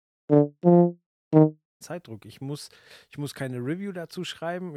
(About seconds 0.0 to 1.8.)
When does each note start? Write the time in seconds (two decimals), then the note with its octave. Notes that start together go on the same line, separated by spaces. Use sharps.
0.31 D3
0.64 F3
1.33 D#3